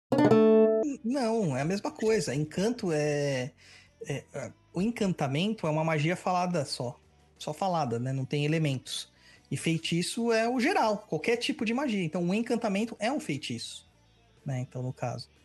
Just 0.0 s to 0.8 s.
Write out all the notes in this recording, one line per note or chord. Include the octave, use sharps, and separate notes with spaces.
C#4
D4
G#3
A3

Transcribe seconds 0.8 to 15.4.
não, é a mesma coisa. Encanto é, é- é- O encantamento é uma magia falada só. Só falada, né? Não tem elementos. E feitiço é o geral, qualquer tipo de magia. Então, um encantamento é um feitiço. Né? Então, no caso,